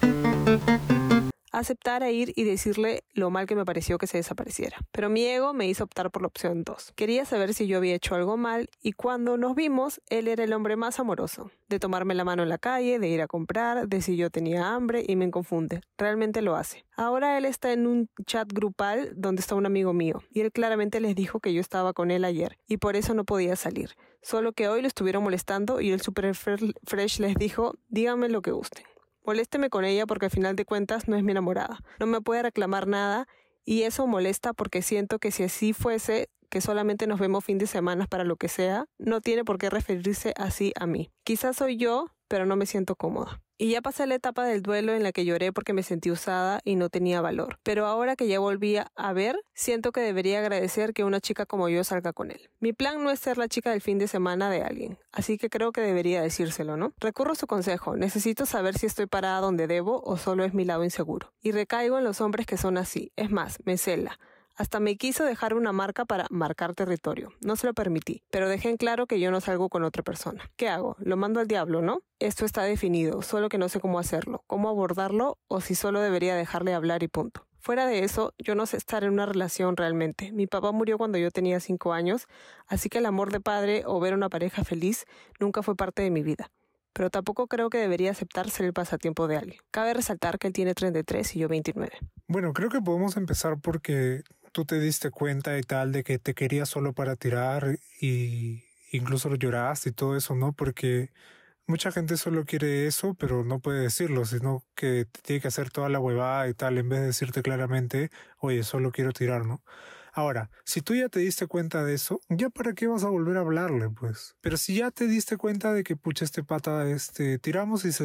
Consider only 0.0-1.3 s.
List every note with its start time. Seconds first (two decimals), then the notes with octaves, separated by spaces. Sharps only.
0.03 D3 B3
0.24 A#3
0.33 D2
0.47 A3
0.61 D2
0.68 A#3
0.90 C3 B3
1.11 A#3